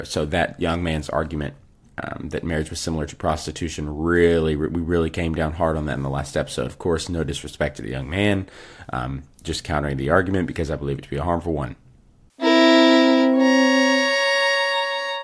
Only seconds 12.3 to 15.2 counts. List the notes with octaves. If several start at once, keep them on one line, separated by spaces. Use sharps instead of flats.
C4 E4 A#4
C#5 A#5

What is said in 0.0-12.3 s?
So that young man's argument um, that marriage was similar to prostitution. Really, we really came down hard on that in the last episode. Of course, no disrespect to the young man, um, just countering the argument because I believe it to be a harmful one.